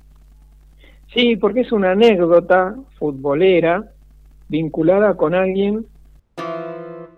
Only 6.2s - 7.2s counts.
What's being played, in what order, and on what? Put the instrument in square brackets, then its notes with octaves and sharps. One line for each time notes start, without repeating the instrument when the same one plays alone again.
[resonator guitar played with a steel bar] E3 F3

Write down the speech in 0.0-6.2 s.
Sí, porque es una anécdota futbolera vinculada con alguien